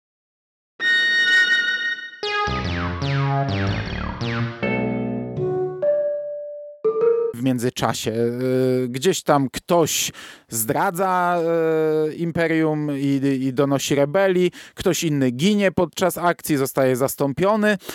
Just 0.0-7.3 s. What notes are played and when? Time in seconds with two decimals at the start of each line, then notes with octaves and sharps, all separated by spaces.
0.81 F#6 A#6
2.23 G#4
2.47 C2
2.64 F2
3.02 C#3
3.48 G2
3.67 A1
3.86 D1
4.21 A#2
4.63 B1 G#3 B3 A4
5.36 D3 F#4
5.82 D5
6.84 A4
7.01 A#4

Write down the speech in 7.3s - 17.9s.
w międzyczasie. E, Gdzieś tam ktoś zdradza e, imperium i, i donosi rebelii, ktoś inny ginie podczas akcji, zostaje zastąpiony